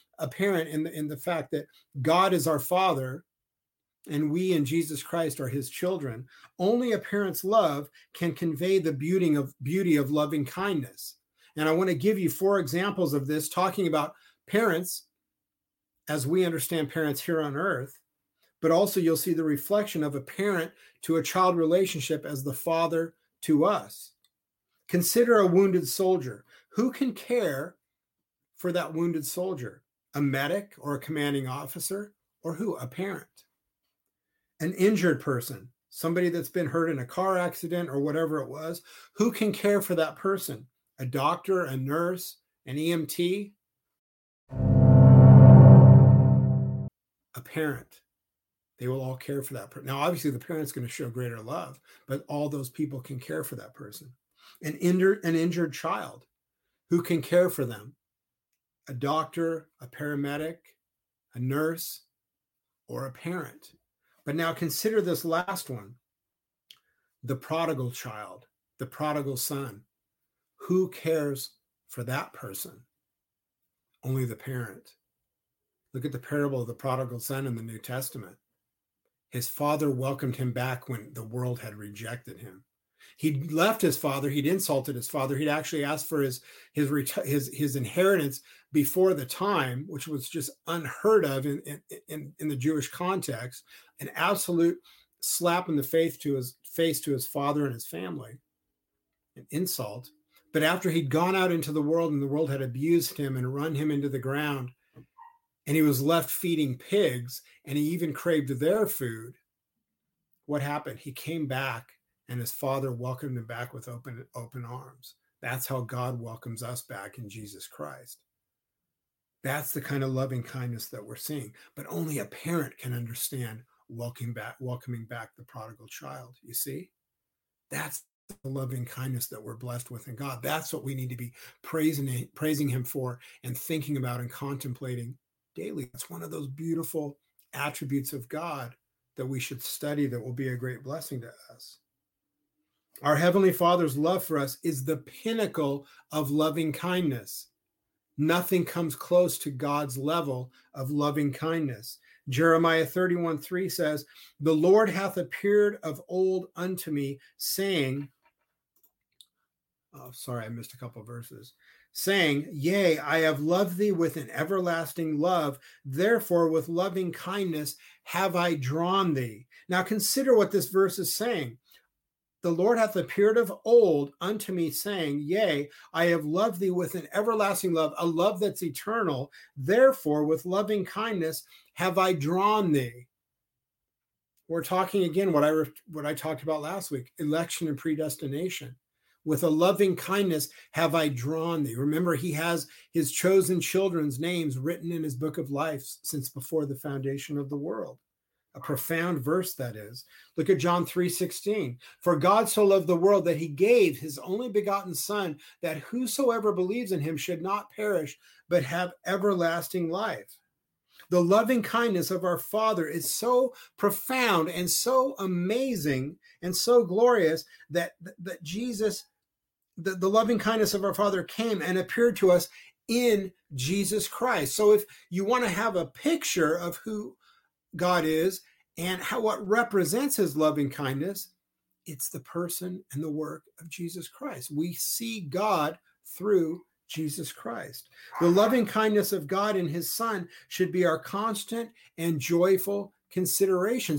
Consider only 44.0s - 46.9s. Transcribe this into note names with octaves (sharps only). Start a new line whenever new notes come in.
G1 C3